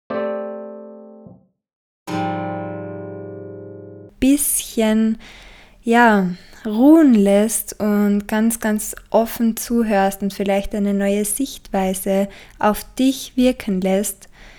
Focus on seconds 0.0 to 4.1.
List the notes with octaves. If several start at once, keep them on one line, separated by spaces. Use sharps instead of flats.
A3 C4 G4 D5
G#2 C3 F3 G3